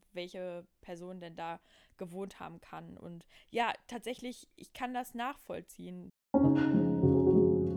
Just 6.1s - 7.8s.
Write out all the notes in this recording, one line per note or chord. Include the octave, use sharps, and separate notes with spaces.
C#4
C#3 D#4
F3 G#3
C#3 F#4
G#4
F#4
F3 G#3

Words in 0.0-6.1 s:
welche Person denn da gewohnt haben kann. Und ja, tatsächlich, ich kann das nachvollziehen.